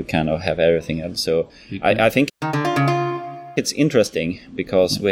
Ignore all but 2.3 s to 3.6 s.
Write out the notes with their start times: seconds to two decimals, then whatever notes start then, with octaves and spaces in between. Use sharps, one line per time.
2.42 D#3
2.53 D3
2.65 F4
2.76 C#3
2.88 F4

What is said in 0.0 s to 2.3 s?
kind of have everything else. So I, I think